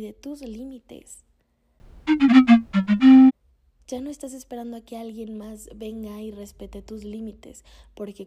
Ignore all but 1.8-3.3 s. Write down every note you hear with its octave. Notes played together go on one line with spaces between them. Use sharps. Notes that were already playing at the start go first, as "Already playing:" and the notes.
D#4
C#4
A#3
C4
A#3
G3
G#3
C4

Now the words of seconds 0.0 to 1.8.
de tus límites.